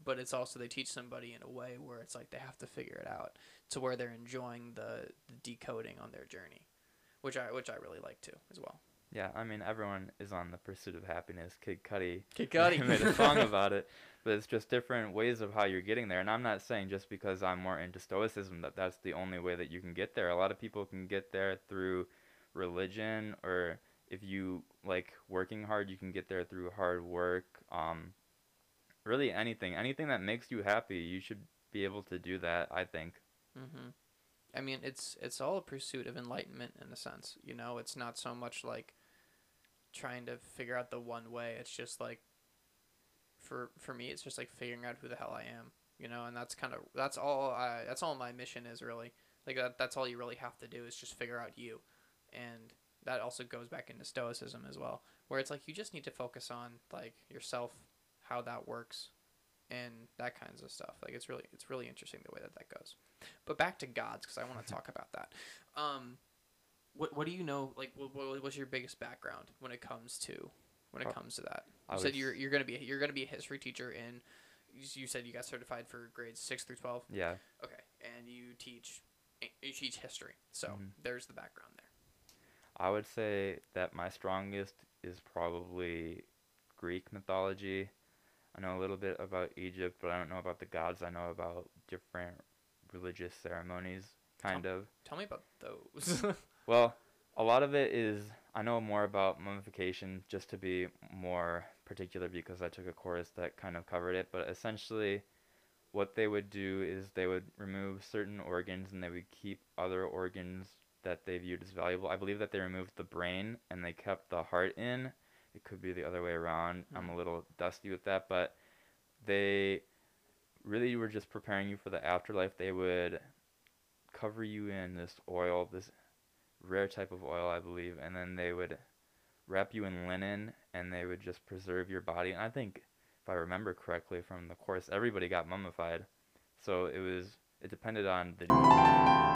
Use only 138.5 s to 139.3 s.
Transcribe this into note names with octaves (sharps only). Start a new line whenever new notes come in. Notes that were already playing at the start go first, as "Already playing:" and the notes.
Already playing: D2 C3 E3 B5 C6
B5
A5
G5
A5
G5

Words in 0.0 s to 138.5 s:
But it's also they teach somebody in a way where it's like they have to figure it out to where they're enjoying the, the decoding on their journey which i which i really like too as well Yeah, I mean everyone is on the pursuit of happiness. Kid Cudi Kid Cudi. made a song about it, but it's just different ways of how you're getting there. And I'm not saying just because I'm more into stoicism that that's the only way that you can get there. A lot of people can get there through religion, or if you like working hard, you can get there through hard work. Um, really anything, anything that makes you happy, you should be able to do that. I think. hmm I mean, it's it's all a pursuit of enlightenment in a sense. You know, it's not so much like trying to figure out the one way. It's just like for for me, it's just like figuring out who the hell I am. You know, and that's kind of that's all I that's all my mission is really. Like that that's all you really have to do is just figure out you, and that also goes back into stoicism as well, where it's like you just need to focus on like yourself, how that works, and that kinds of stuff. Like it's really it's really interesting the way that that goes. But back to gods because I want to talk about that. Um, what what do you know? Like, what, what what's your biggest background when it comes to when it Uh, comes to that? I You said was- you're you're gonna be you're gonna be a history teacher in. You you said you got certified for grades six through twelve. Yeah. Okay, and you teach you teach history. So Mhm. there's the background there. I would say that my strongest is probably Greek mythology. I know a little bit about Egypt, but I don't know about the gods. I know about different religious ceremonies, kind of. Tell me about those. Well, a lot of it is I know more about mummification just to be more particular because I took a course that kind of covered it, but essentially what they would do is they would remove certain organs and they would keep other organs that they viewed as valuable. I believe that they removed the brain and they kept the heart in. It could be the other way around. Hmm. I'm a little dusty with that, but they really were just preparing you for the afterlife. They would cover you in this oil, this rare type of oil, I believe, and then they would wrap you in linen and they would just preserve your body. And I think, if I remember correctly from the course, everybody got mummified. So it was, it depended on the.